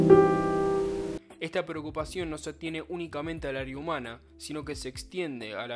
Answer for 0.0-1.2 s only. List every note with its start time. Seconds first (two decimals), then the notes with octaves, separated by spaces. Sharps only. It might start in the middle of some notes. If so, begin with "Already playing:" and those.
Already playing: E3 G3 C4 D#4
0.10 G4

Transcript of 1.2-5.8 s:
Esta preocupación no se atiene únicamente al área humana, sino que se extiende a la